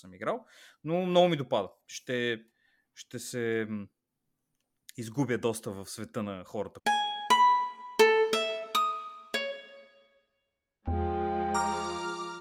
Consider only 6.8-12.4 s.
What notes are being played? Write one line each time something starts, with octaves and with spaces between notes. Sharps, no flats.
G#5
B5
A4
E5
D#6
C#5
E2 F3 G#3 G5
A#5 D6 F6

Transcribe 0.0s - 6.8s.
съм играл, но много ми допада. Ще, ще се изгубя доста в света на хората,